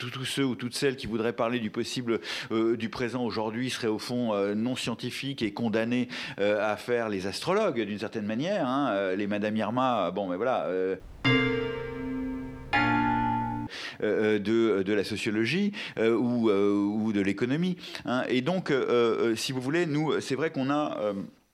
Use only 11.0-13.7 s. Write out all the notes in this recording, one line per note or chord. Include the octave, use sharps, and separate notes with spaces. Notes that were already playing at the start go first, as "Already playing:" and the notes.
C3 A#3 A4 A#4 F5 C6
A#2 A#3 C#4 D4 F4 G#5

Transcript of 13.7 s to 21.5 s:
de, de la sociologie ou, ou de l'économie. Hein. Et donc, si vous voulez, nous, c'est vrai qu'on a